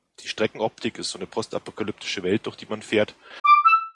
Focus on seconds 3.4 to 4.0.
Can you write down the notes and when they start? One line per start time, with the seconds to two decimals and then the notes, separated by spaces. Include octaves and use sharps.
3.45 D6
3.65 E6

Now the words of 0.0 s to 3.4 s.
die Streckenoptik ist so eine postapokalyptische Welt, durch die man fährt,